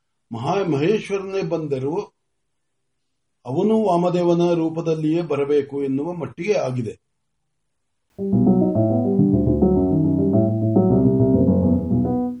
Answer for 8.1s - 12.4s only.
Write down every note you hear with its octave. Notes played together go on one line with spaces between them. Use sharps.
G3
B1
F#3
D#4
A2
B3
G3
D3
D2
D2
F#3
F#2
D#3
F#2
G3
A2
A2
A2
F#3
C2
C2
C2
F#1
F#1
E2
E2
B1
B3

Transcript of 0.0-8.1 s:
ಮಹಾ ಮಹೇಶ್ವರನೇ ಬಂದರೂ ಅವನು ವಾಮದೇವನ ರೂಪದಲ್ಲಿಯೇ ಬರಬೇಕು ಎನ್ನುವ ಮಟ್ಟಿಗೆ ಆಗಿದೆ.